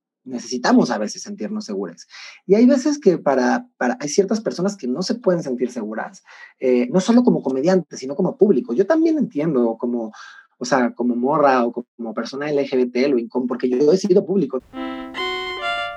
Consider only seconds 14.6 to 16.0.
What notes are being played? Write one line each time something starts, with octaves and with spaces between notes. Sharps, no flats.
C4 E4
F#4 C6
D5 F5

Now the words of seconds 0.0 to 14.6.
necesitamos a veces sentirnos seguras. Y hay veces que para, para hay ciertas personas que no se pueden sentir seguras, eh, no solo como comediantes, sino como público. Yo también entiendo como o sea, como morra o como persona LGBT, lo incómodo, porque yo he sido público